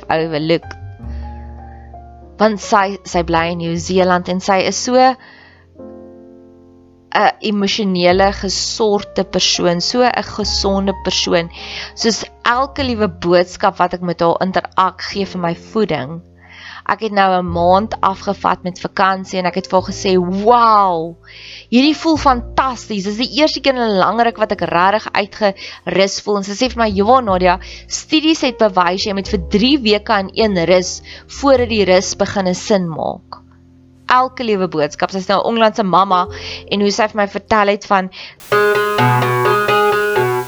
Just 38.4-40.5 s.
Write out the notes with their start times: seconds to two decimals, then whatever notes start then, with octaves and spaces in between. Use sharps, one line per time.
38.52 G#3
38.75 G#3
38.98 B2
39.22 B2
39.45 G#3
39.68 G#3 G#4
39.92 G#3
40.16 B2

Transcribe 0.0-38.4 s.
overlooked. Want sy sy bly in Nieu-Seeland en sy is so 'n emosionele gesorte persoon, so 'n gesonde persoon. Soos elke liewe boodskap wat ek met haar interak gee vir my voeding. Ek het nou 'n maand afgevat met vakansie en ek het vir haar gesê, "Wow! Hierdie voel fantasties. Dis die eerste keer in 'n lang ruk wat ek regtig uitgerus voel." En sy sê vir my, "Ja, Nadia, studies het bewys jy moet vir 3 weke aan een rus voordat die rus begin 'n sin maak." Elke liewe boodskap. Sy's nou 'n Onglandse mamma en hoe sy vir my vertel het van